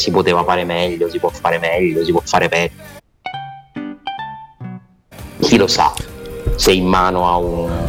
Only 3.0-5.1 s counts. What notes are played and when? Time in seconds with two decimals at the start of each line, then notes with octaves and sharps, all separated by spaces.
3.26 F#5
3.33 C#3 G5
3.76 G3 B3 D4
4.07 G5
4.18 C#2 A5
4.60 B2 F#3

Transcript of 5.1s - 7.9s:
chi lo sa se in mano a un,